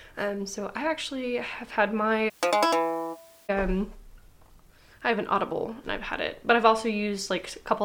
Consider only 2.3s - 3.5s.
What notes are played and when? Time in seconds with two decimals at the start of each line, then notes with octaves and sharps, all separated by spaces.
2.43 F3
2.53 G#3
2.62 E4
2.72 E3